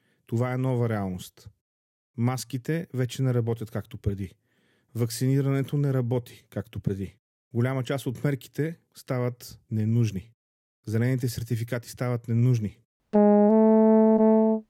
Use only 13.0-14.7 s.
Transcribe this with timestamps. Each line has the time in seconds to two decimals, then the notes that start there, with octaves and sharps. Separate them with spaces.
13.14 G#3
13.50 A3
14.18 A3